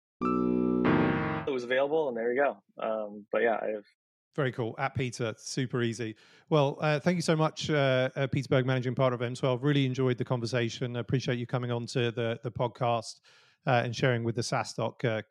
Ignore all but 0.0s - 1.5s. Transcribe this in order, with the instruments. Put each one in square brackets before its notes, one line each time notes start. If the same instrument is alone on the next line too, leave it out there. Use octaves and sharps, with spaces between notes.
[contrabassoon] B1 [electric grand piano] D6 E6
[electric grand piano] F2 A2 D#3